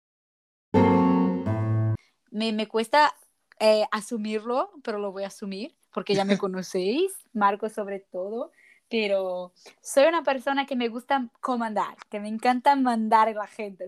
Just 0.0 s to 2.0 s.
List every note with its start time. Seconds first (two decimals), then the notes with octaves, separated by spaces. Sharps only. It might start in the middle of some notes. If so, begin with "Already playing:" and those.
0.74 F#3 A#3 C4 A4
1.46 A2